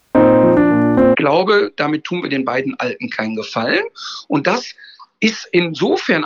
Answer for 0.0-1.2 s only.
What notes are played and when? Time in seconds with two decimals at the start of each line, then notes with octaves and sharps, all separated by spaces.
0.15 A#2 C4 D#4
0.43 F3
0.57 D4
0.70 A#2
0.97 A#2 C4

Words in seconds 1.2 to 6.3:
glaube, damit tun wir den beiden Alten keinen Gefallen. Und das ist insofern